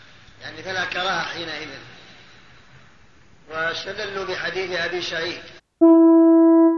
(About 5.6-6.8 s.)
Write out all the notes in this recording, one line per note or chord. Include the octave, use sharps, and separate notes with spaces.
E4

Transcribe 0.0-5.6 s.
يعني فلا كراهة حينئذ. واستدلوا بحديث أبي سعيد